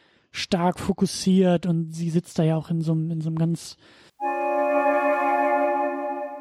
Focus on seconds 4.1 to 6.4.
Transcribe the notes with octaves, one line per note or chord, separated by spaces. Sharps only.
C#4 F4 D5 G#5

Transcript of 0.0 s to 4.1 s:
stark fokussiert und sie sitzt da ja auch in so einem, in so einem ganz